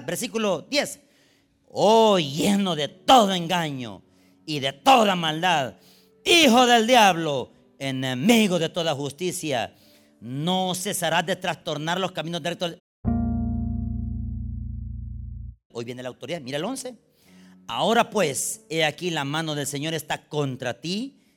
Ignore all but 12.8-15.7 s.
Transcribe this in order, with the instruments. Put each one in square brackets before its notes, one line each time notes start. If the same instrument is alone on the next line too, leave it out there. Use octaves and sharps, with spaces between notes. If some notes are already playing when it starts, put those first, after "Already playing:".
[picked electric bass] A#1 E2 G#3 A#3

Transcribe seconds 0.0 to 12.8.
Versículo 10. Oh, lleno de todo engaño y de toda maldad. Hijo del diablo, enemigo de toda justicia no cesarás de trastornar los caminos directos.